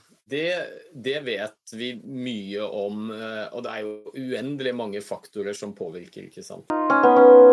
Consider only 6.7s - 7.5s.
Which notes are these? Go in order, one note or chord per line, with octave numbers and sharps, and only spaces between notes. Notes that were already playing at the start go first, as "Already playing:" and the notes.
Already playing: D#4 F4
C#4
B3
C#4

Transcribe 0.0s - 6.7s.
det, det vet vi mye om. eh, Og det er jo uendelig mange faktorer som påvirker. ikke sant?